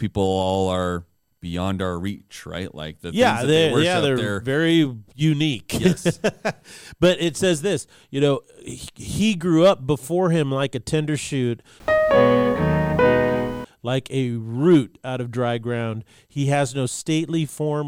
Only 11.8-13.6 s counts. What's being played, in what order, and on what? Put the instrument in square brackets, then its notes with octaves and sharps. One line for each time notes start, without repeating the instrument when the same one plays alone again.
[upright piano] D#5
[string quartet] B2 G#3 B3 [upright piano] C#5
[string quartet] D#2 D#3 F#3 A3 D#4
[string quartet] B2 G#3 D#4 F#4 [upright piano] B4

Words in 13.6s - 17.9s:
like a root out of dry ground. He has no stately form